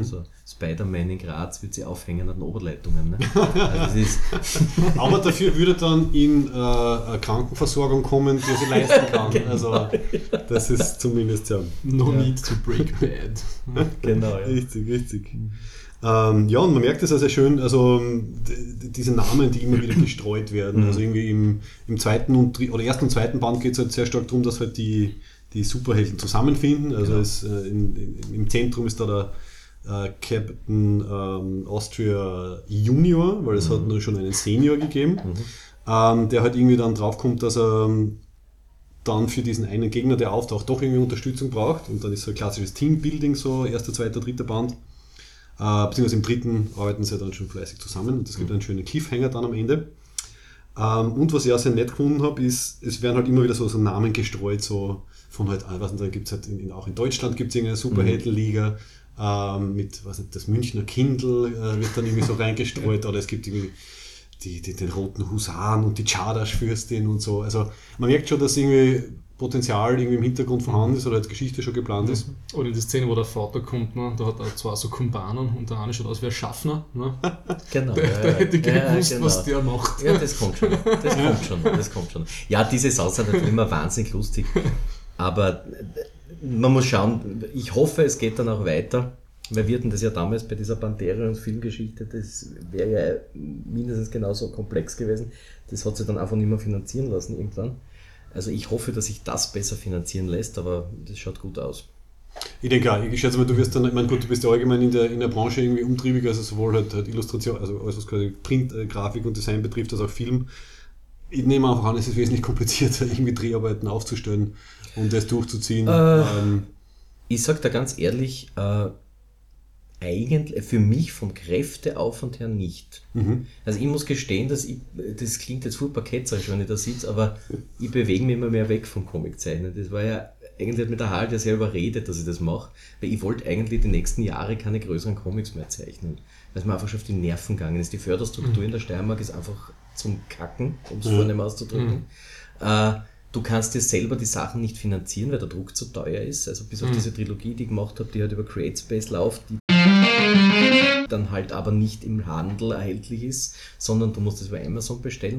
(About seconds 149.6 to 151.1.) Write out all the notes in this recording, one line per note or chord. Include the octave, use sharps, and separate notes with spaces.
F3
G3
A#3
G#3
G3
G#3
C4
C4
C#4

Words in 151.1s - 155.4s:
dann halt aber nicht im Handel erhältlich ist, sondern du musst es über Amazon bestellen,